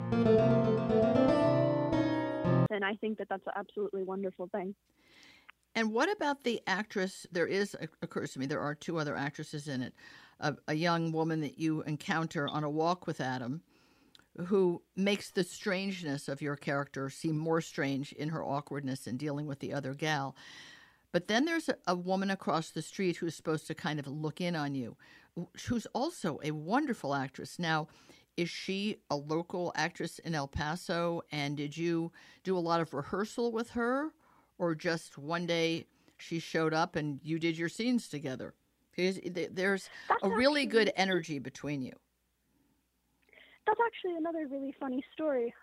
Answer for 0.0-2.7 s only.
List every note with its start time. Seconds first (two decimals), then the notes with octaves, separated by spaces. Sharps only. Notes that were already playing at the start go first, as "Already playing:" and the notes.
Already playing: A#2 F3
0.12 A#3
0.26 A3
0.38 C3 F3 A#3
0.50 A#3
0.64 A3
0.77 A#3
0.89 A2 E3 A3 B3
1.02 A#3 C4
1.15 C4 D4
1.28 D4 E4
1.41 C3 D#3
1.92 B2 C#4 D#4
2.45 C3 F3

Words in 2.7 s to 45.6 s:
And I think that that's an absolutely wonderful thing. And what about the actress? There is uh, occurs to me there are two other actresses in it. A, a young woman that you encounter on a walk with Adam, who makes the strangeness of your character seem more strange in her awkwardness in dealing with the other gal. But then there's a, a woman across the street who's supposed to kind of look in on you, who's also a wonderful actress. Now, is she a local actress in El Paso? And did you do a lot of rehearsal with her? Or just one day she showed up and you did your scenes together? There's a really good energy between you. That's actually another really funny story.